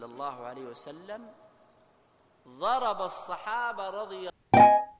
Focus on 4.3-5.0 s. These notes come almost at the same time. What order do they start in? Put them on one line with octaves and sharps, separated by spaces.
G5 D#5 G#5